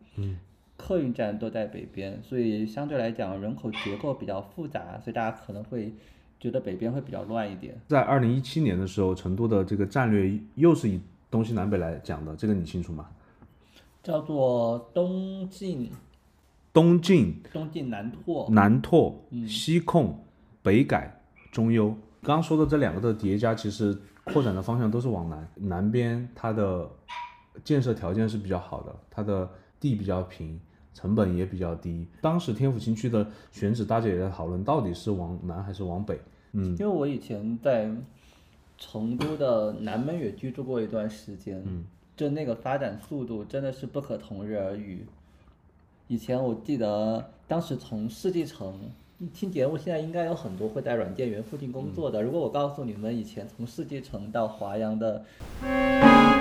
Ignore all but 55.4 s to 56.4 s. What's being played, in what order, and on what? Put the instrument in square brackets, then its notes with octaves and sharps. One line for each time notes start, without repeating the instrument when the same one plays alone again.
[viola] C4 C#5
[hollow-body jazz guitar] D3 A#3 B5 [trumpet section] G#3 G#4 G#5 [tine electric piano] C#4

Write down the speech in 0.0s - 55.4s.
嗯。客运站都在北边，所以相对来讲人口结构比较复杂，所以大家可能会觉得北边会比较乱一点。在二零一七年的时候，成都的这个战略又是以东西南北来讲的，这个你清楚吗？叫做东进，东进，东进南拓，南拓，西控，北改，中优。刚刚说的这两个的叠加，其实扩展的方向都是往南。南边它的建设条件是比较好的，它的地比较平。成本也比较低。当时天府新区的选址，大家也在讨论到底是往南还是往北。嗯，因为我以前在成都的南门也居住过一段时间，嗯，就那个发展速度真的是不可同日而语。以前我记得当时从世纪城听节目，现在应该有很多会在软件园附近工作的。如果我告诉你们，以前从世纪城到华阳的